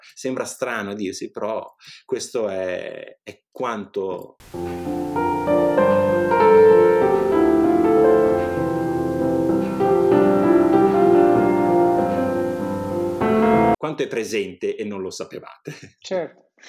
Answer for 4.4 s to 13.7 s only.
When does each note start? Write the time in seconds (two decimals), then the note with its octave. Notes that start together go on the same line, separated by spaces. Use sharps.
4.54 F2
4.85 D3 F3
5.15 F2 A#4
5.46 D3 F3 D5
5.77 G2 C5
6.09 F3
6.31 A#4
6.39 G2 A4
6.71 F3
7.01 D2 G4
7.32 D3 F3 E4
7.64 D2 F4
7.84 A4
7.95 D3 F3
8.04 C5
8.25 F2
8.56 C3 E3
8.88 F2
9.19 C3 E3
9.49 C2
9.80 A#2 F3 G4
10.11 C2 D4
10.43 A#2 F3 E4
10.73 C2 G4
10.94 F4
11.04 A#2 F3
11.15 D4
11.35 C2 A#3
11.67 A#2 F3
11.98 G2 C4
12.18 C4
12.28 F3
12.59 G2
12.90 F3
13.21 D2 A3
13.42 A#3
13.53 C3 E3